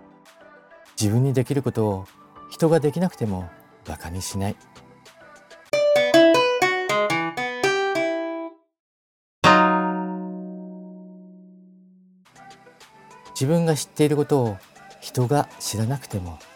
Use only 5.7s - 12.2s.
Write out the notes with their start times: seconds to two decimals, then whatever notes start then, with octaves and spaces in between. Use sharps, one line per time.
5.73 D5
5.96 B3
6.14 E4
6.34 B4
6.62 F#4
6.89 G#3
7.10 E3
7.37 B3
7.63 G4
7.95 E4
9.44 F#3 D#4 F4